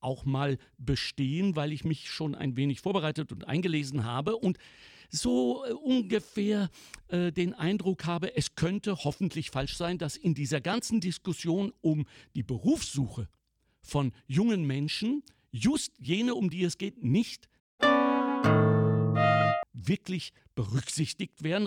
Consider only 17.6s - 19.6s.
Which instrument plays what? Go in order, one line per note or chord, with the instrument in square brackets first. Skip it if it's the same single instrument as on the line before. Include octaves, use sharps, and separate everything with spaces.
[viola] B3 C#4 [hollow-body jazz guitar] D5
[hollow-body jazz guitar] A2 D#3 [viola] A4
[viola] D#5 F5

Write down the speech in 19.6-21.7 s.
wirklich berücksichtigt werden,